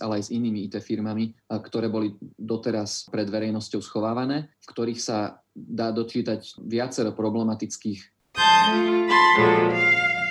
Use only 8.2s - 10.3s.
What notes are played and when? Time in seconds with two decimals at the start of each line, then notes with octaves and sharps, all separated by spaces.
8.36 A5 C6 D#6 G6
8.65 A3 F4
9.08 A5 B5 C6 A6
9.38 A#2 F3 F#3 G#3 A4
9.71 F5